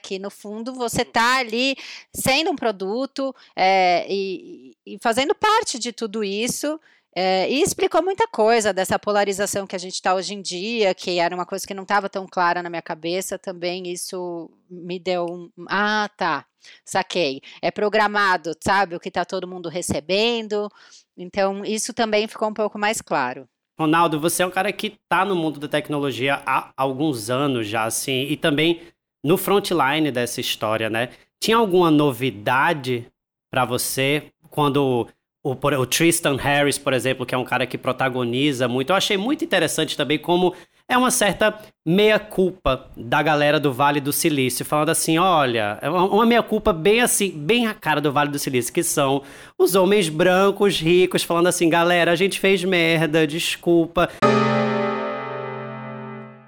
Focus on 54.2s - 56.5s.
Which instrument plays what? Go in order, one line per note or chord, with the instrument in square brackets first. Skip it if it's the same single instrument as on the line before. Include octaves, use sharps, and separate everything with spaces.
[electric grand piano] C3 A3 G#4 D5 D#6